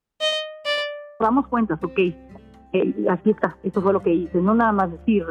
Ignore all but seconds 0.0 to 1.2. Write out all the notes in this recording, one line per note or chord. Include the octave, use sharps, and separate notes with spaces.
D#5
D5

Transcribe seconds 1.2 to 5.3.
Damos cuentas, ok, eh, aquí está, esto fue lo que hice, no nada más decir,